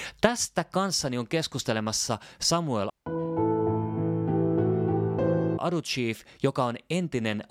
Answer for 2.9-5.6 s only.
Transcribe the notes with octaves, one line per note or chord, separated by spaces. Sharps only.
E3 B4
A2 A4
A2
E3
E3 G4
A2 F#4
A2 G4
E3 C5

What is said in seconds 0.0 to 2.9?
Tästä kanssani on keskustelemassa Samuel